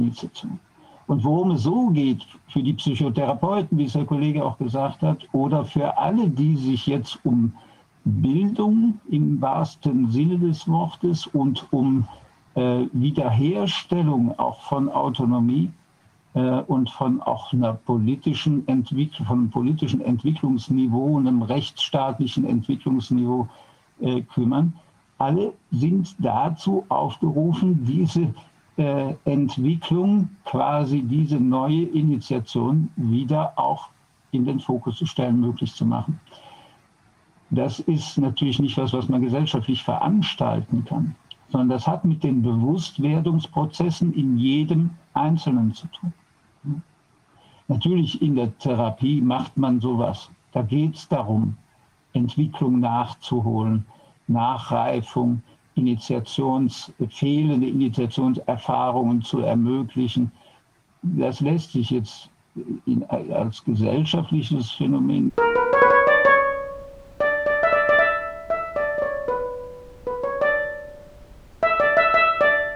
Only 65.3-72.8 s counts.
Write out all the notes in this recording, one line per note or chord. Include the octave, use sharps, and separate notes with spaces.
A#4
B4
C#5
B4
C#5
D5
C#5
D5
D5
E5
D5
D5
E5
E5
D5
D5
C#5
B4
B4
C#5
D5
E5
D5
E5
E5
D5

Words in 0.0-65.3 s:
Initiation. Und worum es so geht für die Psychotherapeuten, wie es der Kollege auch gesagt hat, oder für alle, die sich jetzt um Bildung im wahrsten Sinne des Wortes und um äh, Wiederherstellung auch von Autonomie äh, und von auch einer politischen Entwicklung, von einem politischen Entwicklungsniveau, einem rechtsstaatlichen Entwicklungsniveau äh, kümmern, alle sind dazu aufgerufen, diese äh, Entwicklung, quasi diese neue Initiation wieder auch in den Fokus zu stellen, möglich zu machen. Das ist natürlich nicht was, was man gesellschaftlich veranstalten kann, sondern das hat mit den Bewusstwerdungsprozessen in jedem Einzelnen zu tun. Natürlich in der Therapie macht man sowas. Da geht es darum, Entwicklung nachzuholen, Nachreifung, Initiations, fehlende Initiationserfahrungen zu ermöglichen. Das lässt sich jetzt als gesellschaftliches Phänomen